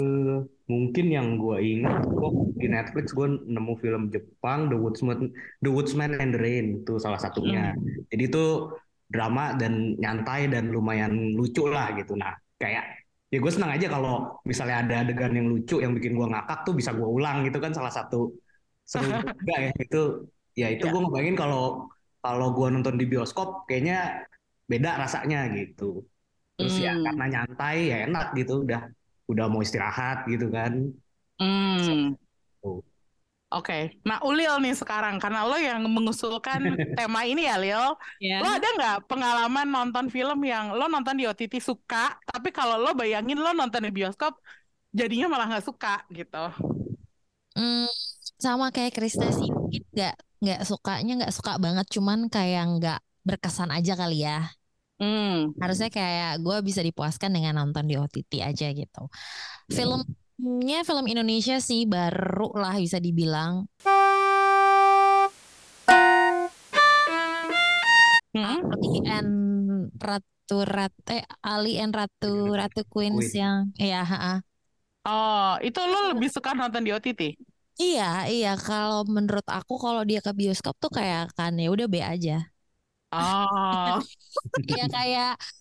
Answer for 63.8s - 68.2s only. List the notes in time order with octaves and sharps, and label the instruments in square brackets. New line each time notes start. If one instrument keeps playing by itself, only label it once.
[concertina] G4 G5
[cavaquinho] F4 F#5 [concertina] A#5
[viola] D5
E4
F5
A#5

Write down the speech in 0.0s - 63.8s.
Uh, mungkin yang gue ingat gue di Netflix gue nemu film Jepang The Woodsman The Woodsman and the Rain itu salah satunya hmm. jadi itu drama dan nyantai dan lumayan lucu lah gitu nah kayak ya gue senang aja kalau misalnya ada adegan yang lucu yang bikin gue ngakak tuh bisa gue ulang gitu kan salah satu seru juga ya itu ya itu ya. gue ngebayangin kalau kalau gue nonton di bioskop kayaknya beda rasanya gitu terus ya hmm. ya karena nyantai ya enak gitu udah udah mau istirahat gitu kan hmm. oh. Oke, nah Ulil nih sekarang karena lo yang mengusulkan tema ini ya Lil, Ya. lo ada nggak pengalaman nonton film yang lo nonton di OTT suka, tapi kalau lo bayangin lo nonton di bioskop jadinya malah nggak suka gitu. Hmm, sama kayak Krista sih, mungkin nggak nggak sukanya nggak suka banget, cuman kayak nggak berkesan aja kali ya. Hmm. Harusnya kayak gue bisa dipuaskan dengan nonton di OTT aja gitu. Filmnya film Indonesia sih baru lah bisa dibilang.